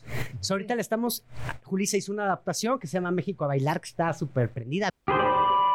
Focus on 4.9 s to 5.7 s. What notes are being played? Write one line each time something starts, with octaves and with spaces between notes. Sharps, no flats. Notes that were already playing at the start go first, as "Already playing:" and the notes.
G4 G#4 B4 C5
D5 B5